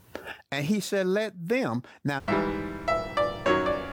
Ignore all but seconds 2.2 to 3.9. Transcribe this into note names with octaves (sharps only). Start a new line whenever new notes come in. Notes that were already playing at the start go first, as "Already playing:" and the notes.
G#2 E3 G3 E5
E5
D5
F#2 D#3 F#3 C#5
D5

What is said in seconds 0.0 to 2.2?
and he said, let them. Now,